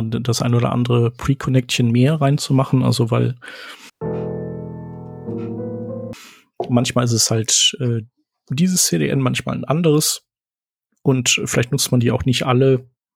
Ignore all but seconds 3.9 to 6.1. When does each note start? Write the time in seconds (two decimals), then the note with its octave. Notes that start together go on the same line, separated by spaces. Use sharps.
4.01 E2 B2 G#3 A4
5.26 A2 F#3 A#3 A#4
5.58 B4
5.89 C5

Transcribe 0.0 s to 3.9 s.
das ein oder andere Pre-Connection mehr reinzumachen, also weil